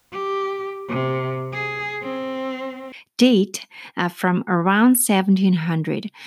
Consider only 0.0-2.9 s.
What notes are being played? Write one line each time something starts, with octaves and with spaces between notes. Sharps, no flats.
G4
C3
G#4
C4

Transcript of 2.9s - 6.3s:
date uh, from around 1700.